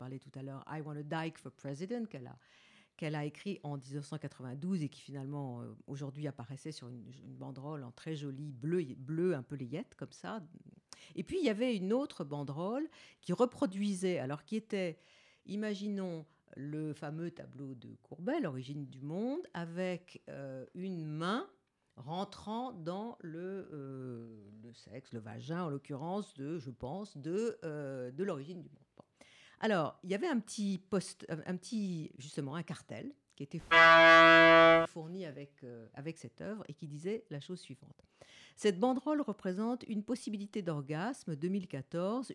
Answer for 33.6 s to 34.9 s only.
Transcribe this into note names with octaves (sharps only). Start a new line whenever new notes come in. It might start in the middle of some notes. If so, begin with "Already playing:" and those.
E3